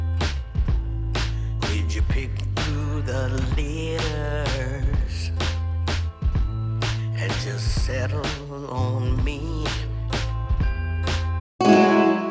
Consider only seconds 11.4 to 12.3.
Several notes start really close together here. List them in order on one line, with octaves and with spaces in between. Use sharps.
F#4 G#3 E4 F#3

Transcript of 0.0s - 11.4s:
Did you pick through the letters and just settle on me?